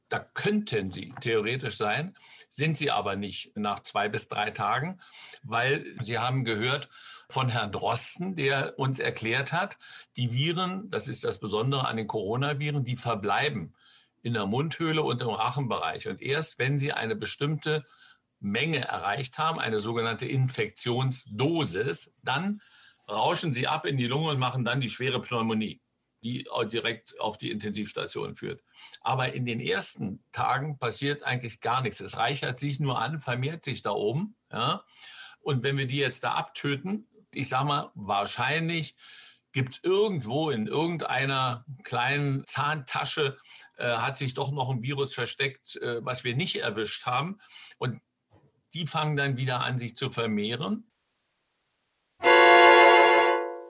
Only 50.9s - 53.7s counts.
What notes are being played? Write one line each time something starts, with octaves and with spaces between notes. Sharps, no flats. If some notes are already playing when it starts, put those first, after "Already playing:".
F4 F#4 A4 B4 C#5 F5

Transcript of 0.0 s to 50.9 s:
Da könnten sie theoretisch sein, sind sie aber nicht nach zwei bis drei Tagen, weil sie haben gehört, von Herrn Drosten, der uns erklärt hat, die Viren, das ist das Besondere an den Coronaviren, die verbleiben in der Mundhöhle und im Rachenbereich. Und erst wenn sie eine bestimmte Menge erreicht haben, eine sogenannte Infektionsdosis, dann rauschen sie ab in die Lunge und machen dann die schwere Pneumonie, die direkt auf die Intensivstation führt. Aber in den ersten Tagen passiert eigentlich gar nichts. Es reichert sich nur an, vermehrt sich da oben. Ja? Und wenn wir die jetzt da abtöten, ich sage mal, wahrscheinlich gibt es irgendwo in irgendeiner kleinen Zahntasche, äh, hat sich doch noch ein Virus versteckt, äh, was wir nicht erwischt haben. Und die fangen dann wieder an, sich zu vermehren.